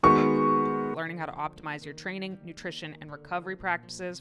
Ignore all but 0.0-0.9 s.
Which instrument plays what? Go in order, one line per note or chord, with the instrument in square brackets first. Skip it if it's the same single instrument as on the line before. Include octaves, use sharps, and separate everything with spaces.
[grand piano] D#3 G#3 B3 F#4 B4 [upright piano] C#6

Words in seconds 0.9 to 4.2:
learning how to optimize your training, nutrition, and recovery practices